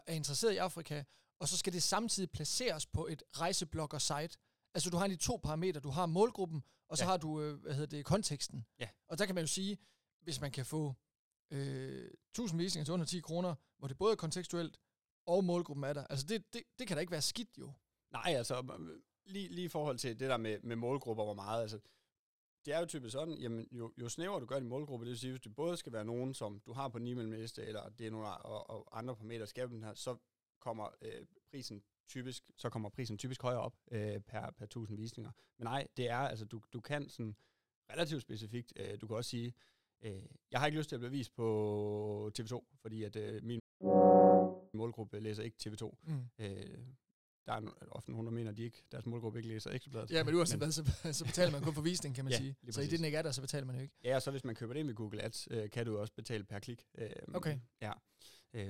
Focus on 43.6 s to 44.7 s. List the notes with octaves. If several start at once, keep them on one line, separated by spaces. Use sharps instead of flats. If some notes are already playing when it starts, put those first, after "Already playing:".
G2 C3 F#3